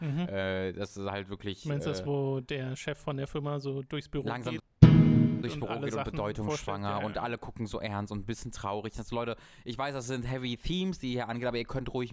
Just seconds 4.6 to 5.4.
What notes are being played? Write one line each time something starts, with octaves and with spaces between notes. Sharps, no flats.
A#2 D#3 E3 G#3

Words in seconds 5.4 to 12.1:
durchs Büro und geht und bedeutungsschwanger ja, und alle gucken so ernst und ein bisschen traurig. Das, Leute, ich weiß, das sind heavy Themes, die hier angehen, aber ihr könnt ruhig